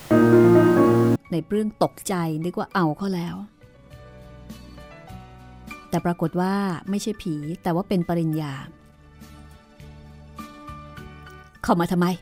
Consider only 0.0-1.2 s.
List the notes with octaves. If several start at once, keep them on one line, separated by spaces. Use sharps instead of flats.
A#2 D#4
F4
F3
D#4
A#2 C#4